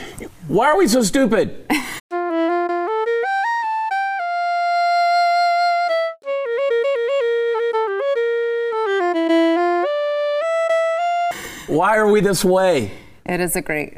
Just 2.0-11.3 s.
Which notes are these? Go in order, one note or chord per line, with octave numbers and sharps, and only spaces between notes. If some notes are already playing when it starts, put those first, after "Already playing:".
F4
E4
F4
F4
A4
A#4
G5
A#5
A5
G5
F5
E5
C#5
A#4
C#5
A#4
C#5
A#4
C#5
A#4
A4
A#4
A4
G4
C#5
A#4
A4
G4
F4
E4
E4
F4
D5
E5
E5
F5